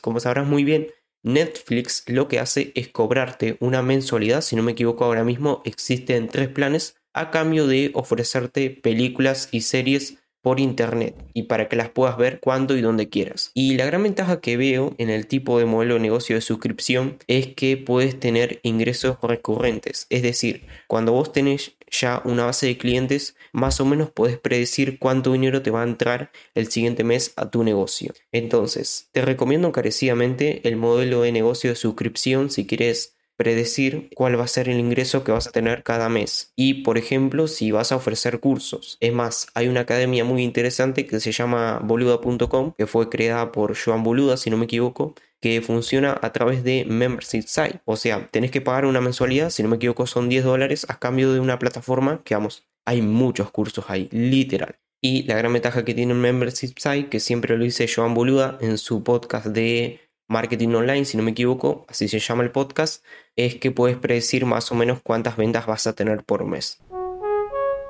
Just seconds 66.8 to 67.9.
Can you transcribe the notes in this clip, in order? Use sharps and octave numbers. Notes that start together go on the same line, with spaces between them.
F#4
G#4
C#5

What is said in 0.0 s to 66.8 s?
Como sabrás muy bien, Netflix lo que hace es cobrarte una mensualidad, si no me equivoco ahora mismo existen tres planes, a cambio de ofrecerte películas y series por internet y para que las puedas ver cuando y donde quieras. Y la gran ventaja que veo en el tipo de modelo de negocio de suscripción es que puedes tener ingresos recurrentes. Es decir, cuando vos tenés ya una base de clientes, más o menos puedes predecir cuánto dinero te va a entrar el siguiente mes a tu negocio. Entonces, te recomiendo encarecidamente el modelo de negocio de suscripción si quieres predecir cuál va a ser el ingreso que vas a tener cada mes. Y por ejemplo, si vas a ofrecer cursos. Es más, hay una academia muy interesante que se llama boluda.com, que fue creada por Joan Boluda, si no me equivoco, que funciona a través de Membership Site. O sea, tenés que pagar una mensualidad, si no me equivoco son 10 dólares a cambio de una plataforma que vamos, hay muchos cursos ahí, literal. Y la gran ventaja que tiene un Membership Site, que siempre lo dice Joan Boluda en su podcast de marketing online, si no me equivoco, así se llama el podcast, es que puedes predecir más o menos cuántas ventas vas a tener por mes.